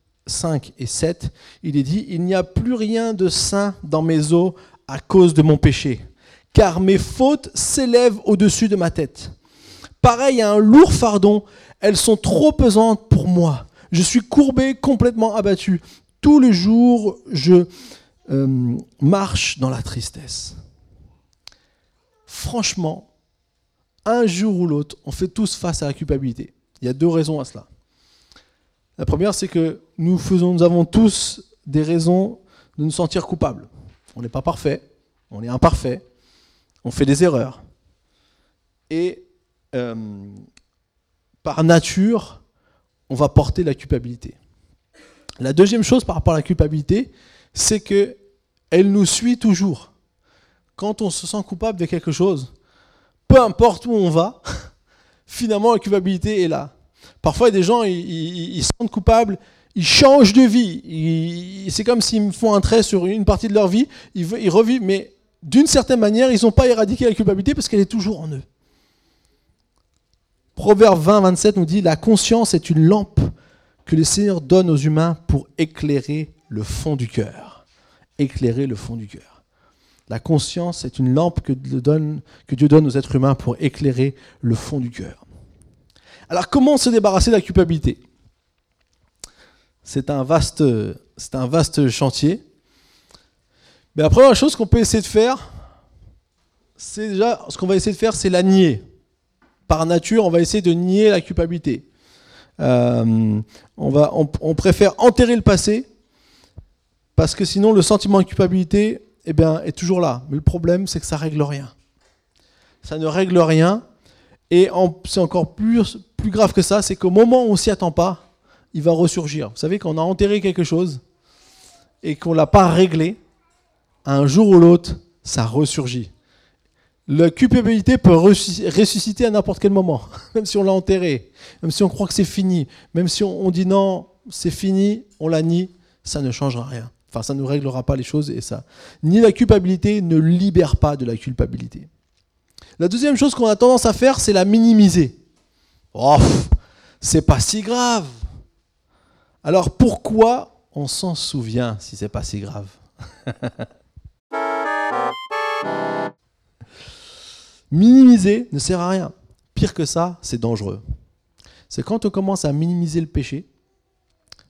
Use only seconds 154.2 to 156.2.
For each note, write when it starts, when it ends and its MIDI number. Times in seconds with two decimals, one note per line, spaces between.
154.32 154.64 61
154.32 154.64 64
154.32 154.64 69
154.32 154.64 70
154.64 154.90 63
154.64 154.90 68
154.64 154.90 74
154.64 154.90 80
154.91 155.09 46
154.91 155.09 59
154.91 155.09 60
154.91 155.09 65
154.91 155.09 67
154.91 155.09 70
155.11 155.25 84
155.31 155.61 68
155.31 155.61 69
155.31 155.61 74
155.31 155.61 80
155.31 155.61 81
155.31 155.61 85
155.63 156.06 48
155.63 156.06 52
155.63 156.06 55
155.63 156.06 56
155.63 156.06 62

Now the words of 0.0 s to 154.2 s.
5 et 7, il est dit, Il n'y a plus rien de saint dans mes os à cause de mon péché, car mes fautes s'élèvent au-dessus de ma tête. Pareil à un lourd fardon, elles sont trop pesantes pour moi. Je suis courbé, complètement abattu. Tous les jours, je euh, marche dans la tristesse. Franchement, un jour ou l'autre, on fait tous face à la culpabilité. Il y a deux raisons à cela. La première, c'est que nous, avons tous des raisons de nous sentir coupables. On n'est pas parfait, on est imparfait, on fait des erreurs. Et euh, par nature, on va porter la culpabilité. La deuxième chose par rapport à la culpabilité, c'est que elle nous suit toujours. Quand on se sent coupable de quelque chose, peu importe où on va, finalement la culpabilité est là. Parfois, il y a des gens, ils, se sentent coupables, ils changent de vie. C'est comme s'ils font un trait sur une partie de leur vie, ils revivent, mais d'une certaine manière, ils n'ont pas éradiqué la culpabilité parce qu'elle est toujours en eux. Proverbe 20, 27 nous dit La conscience est une lampe que le Seigneur donne aux humains pour éclairer le fond du cœur. Éclairer le fond du cœur. La conscience est une lampe que Dieu, donne, aux êtres humains pour éclairer le fond du cœur. Alors comment se débarrasser de la culpabilité? C'est un vaste, chantier. Mais la première chose qu'on peut essayer de faire, c'est déjà ce qu'on va essayer de faire, c'est la nier. Par nature, on va essayer de nier la culpabilité. Euh, on, préfère enterrer le passé parce que sinon le sentiment de culpabilité eh bien, est toujours là. Mais le problème, c'est que ça règle rien. Ça ne règle rien. Et c'est encore plus, grave que ça, c'est qu'au moment où on s'y attend pas, il va ressurgir. Vous savez, qu'on a enterré quelque chose et qu'on l'a pas réglé, un jour ou l'autre, ça ressurgit. La culpabilité peut ressusciter à n'importe quel moment, même si on l'a enterré, même si on croit que c'est fini, même si on, dit non, c'est fini, on la nie, ça ne changera rien. Ça ne réglera pas les choses et ça. Ni la culpabilité ne libère pas de la culpabilité. La deuxième chose qu'on a tendance à faire, c'est la minimiser. Oh, c'est pas si grave. Alors pourquoi on s'en souvient si c'est pas si grave?